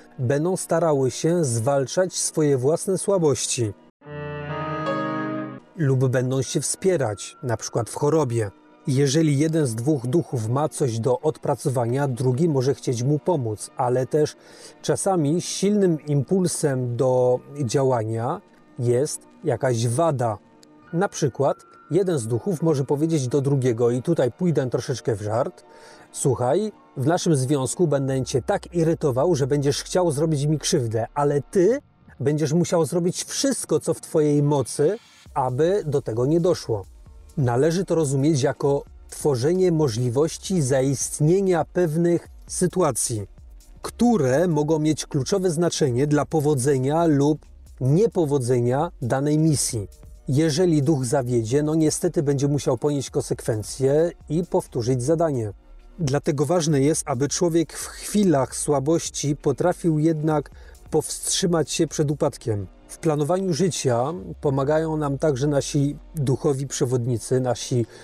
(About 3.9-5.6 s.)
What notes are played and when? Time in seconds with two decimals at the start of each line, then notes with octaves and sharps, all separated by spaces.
4.03 F2 D3
4.49 D#3 G#4
4.86 C3 G#3 C#5